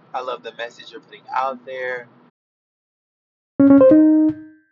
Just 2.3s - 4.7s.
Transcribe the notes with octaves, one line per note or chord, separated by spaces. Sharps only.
C#4
C#4
C5
D#4